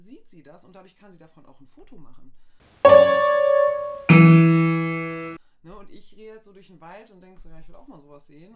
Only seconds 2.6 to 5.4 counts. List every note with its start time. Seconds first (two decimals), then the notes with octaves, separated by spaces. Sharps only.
2.85 C#5 D5
4.09 E3 D#7